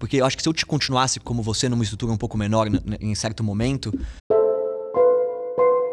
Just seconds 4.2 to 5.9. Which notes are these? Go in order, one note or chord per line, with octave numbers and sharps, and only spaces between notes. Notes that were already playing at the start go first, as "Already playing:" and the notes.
A4 C5 E5
B4 F5 C6
B4 F5 C6